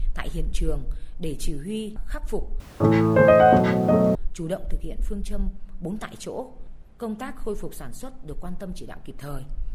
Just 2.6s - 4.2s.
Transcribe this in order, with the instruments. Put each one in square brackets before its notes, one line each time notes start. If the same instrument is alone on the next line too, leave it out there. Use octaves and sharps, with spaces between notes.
[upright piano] A2 E3 A3
A2 E3 A3 C5
D#5
F#5
B2 F#3 A3
B2 F#3 A3 D#5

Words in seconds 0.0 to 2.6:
tại hiện trường để chỉ huy khắc phục,